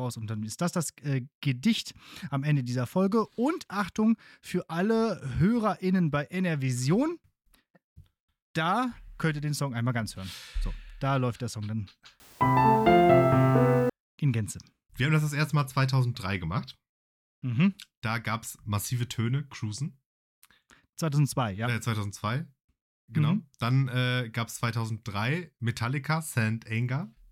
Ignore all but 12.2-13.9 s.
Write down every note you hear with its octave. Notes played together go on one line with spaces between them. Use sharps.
C3 B5
A5
A3
F3 F5
C3 E5
C3
B3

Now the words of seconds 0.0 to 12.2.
raus und dann ist das das äh, Gedicht am Ende dieser Folge. Und Achtung für alle HörerInnen bei NRVision, da könnt ihr den Song einmal ganz hören. So, da läuft der Song dann